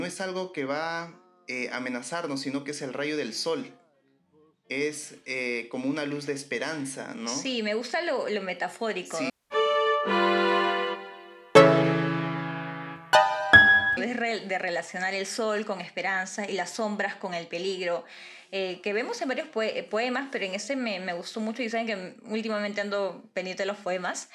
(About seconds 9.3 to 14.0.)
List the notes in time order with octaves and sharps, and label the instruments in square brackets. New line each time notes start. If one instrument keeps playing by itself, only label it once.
[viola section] A4 D5
G3 F4 B4
[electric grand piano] C#3 E3 [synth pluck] A4 C#5 E5
[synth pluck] D#5 A5 F#6 [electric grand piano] G5 B5
[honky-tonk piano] G#6